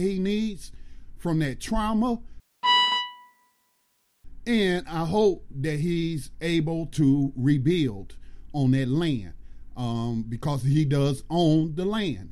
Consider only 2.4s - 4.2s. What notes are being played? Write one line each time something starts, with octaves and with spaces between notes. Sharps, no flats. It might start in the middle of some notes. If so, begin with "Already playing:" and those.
B5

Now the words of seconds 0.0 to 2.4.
he needs from that trauma.